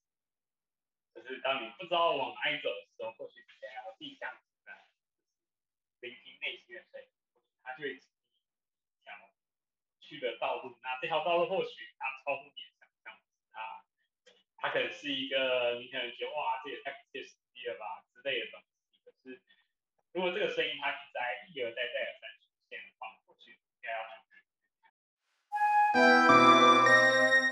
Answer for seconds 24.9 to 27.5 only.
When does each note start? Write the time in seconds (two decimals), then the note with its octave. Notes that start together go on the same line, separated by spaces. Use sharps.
25.53 G#5
25.94 B3 E4 B4 G5
26.29 B2 C4 D6
26.86 C5 D#5 A#6